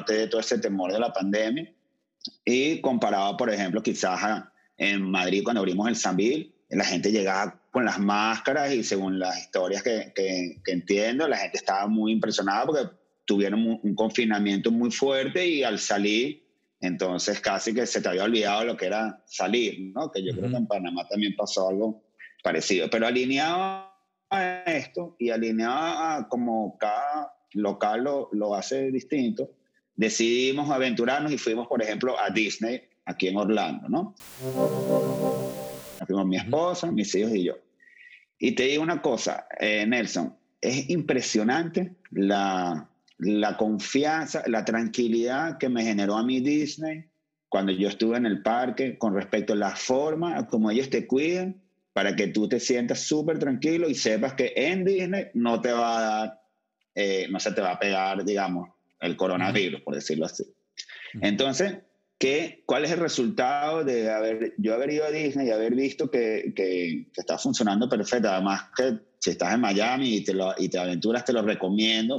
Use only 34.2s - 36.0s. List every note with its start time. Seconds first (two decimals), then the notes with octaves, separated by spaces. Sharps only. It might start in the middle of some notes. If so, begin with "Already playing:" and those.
34.39 C3
34.53 D#3 G3 C4
34.69 C3
34.85 D#3 G3 C4
35.00 C3
35.15 D#3 G3 C4
35.31 C3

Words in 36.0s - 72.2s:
Fuimos mi esposa, mis hijos y yo. Y te digo una cosa, eh, Nelson, es impresionante la, la confianza, la tranquilidad que me generó a mí Disney cuando yo estuve en el parque con respecto a la forma como ellos te cuidan para que tú te sientas súper tranquilo y sepas que en Disney no te va a dar, eh, no se te va a pegar, digamos, el coronavirus, por decirlo así. Entonces, ¿Qué, ¿Cuál es el resultado de haber, yo haber ido a Disney y haber visto que, que, está funcionando perfecto? Además que si estás en Miami y te, lo, y te aventuras, te lo recomiendo.